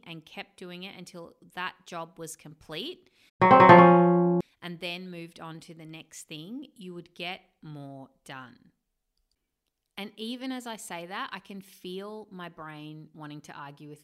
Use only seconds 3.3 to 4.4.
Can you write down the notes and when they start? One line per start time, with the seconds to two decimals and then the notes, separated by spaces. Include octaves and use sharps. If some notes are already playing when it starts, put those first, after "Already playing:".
3.41 F#3
3.51 C4
3.60 F#3
3.69 F3
3.78 C#4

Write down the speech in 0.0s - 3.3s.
and kept doing it until that job was complete